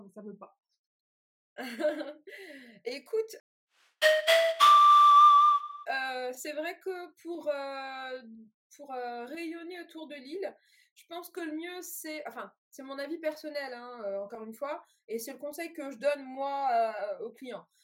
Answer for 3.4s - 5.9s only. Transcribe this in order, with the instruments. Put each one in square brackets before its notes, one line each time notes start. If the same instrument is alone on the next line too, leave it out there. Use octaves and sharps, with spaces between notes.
[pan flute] D#5
E5
D6